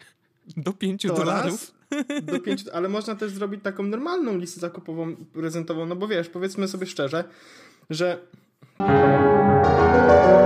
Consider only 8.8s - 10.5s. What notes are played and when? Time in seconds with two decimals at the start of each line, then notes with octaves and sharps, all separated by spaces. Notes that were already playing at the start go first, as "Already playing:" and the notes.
Already playing: G3 D4
8.88 C#3
8.96 E4
9.03 C#4
9.18 C#3
9.34 G3
9.48 C#3
9.63 E2 A#4
9.78 E2 A#4
9.93 C#4 B4
10.08 E2 D5
10.23 F#3 C#5